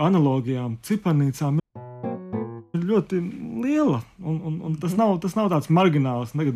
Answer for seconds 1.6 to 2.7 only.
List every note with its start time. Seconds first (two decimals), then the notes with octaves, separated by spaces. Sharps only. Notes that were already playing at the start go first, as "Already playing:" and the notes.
1.75 B2
2.03 F#3 A#3 C4
2.33 A#2 A3 B3